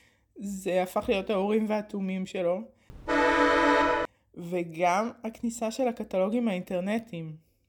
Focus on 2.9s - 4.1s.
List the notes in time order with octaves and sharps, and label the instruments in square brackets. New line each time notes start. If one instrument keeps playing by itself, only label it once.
[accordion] D4 E4 A4 B4 D#5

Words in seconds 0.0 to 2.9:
זה הפך להיות האורים והתומים שלו